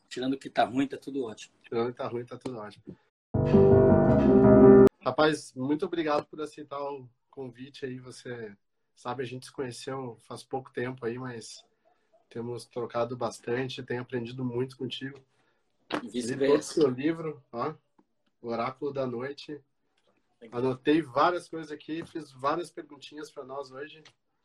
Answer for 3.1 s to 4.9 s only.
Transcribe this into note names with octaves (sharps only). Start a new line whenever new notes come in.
G1
G2 G3 A#3
G1
G2 G3 A#3
C#2
C3 G3
C#2
C3 G3